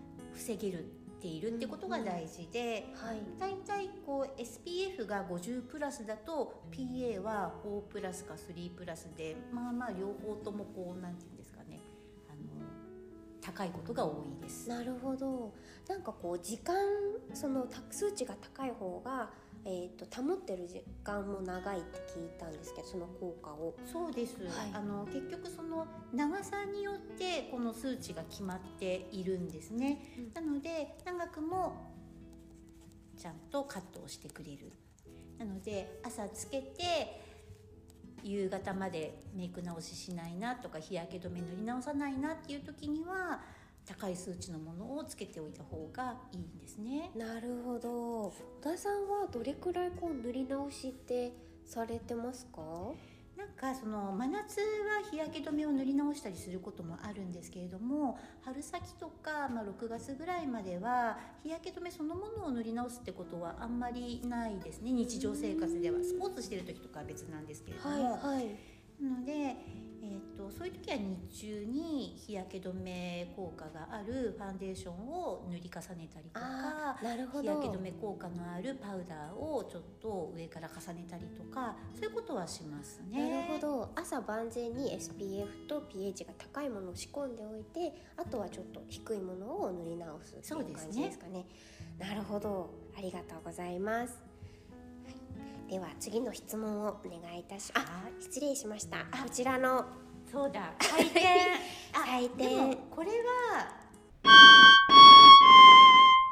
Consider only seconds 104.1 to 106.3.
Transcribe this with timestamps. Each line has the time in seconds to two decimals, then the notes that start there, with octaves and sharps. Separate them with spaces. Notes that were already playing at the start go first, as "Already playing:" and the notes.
104.27 C#6 G6
104.93 C#6
105.45 C6